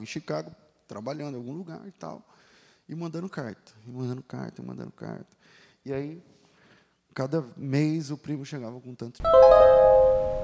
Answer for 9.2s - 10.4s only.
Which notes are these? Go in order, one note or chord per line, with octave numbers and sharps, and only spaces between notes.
E5
C5
G#5
D#5
C5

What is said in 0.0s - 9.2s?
em Chicago, trabalhando em algum lugar e tal, e mandando carta, e mandando carta, e mandando carta. E aí, cada mês o primo chegava com um tanto